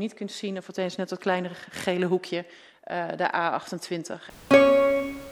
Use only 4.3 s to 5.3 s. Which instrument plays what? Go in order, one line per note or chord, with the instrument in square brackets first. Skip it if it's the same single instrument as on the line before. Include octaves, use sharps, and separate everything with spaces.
[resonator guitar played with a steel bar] C#4 C#5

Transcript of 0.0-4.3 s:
niet kunt zien, of althans net dat kleinere gele hoekje, uh, de A28.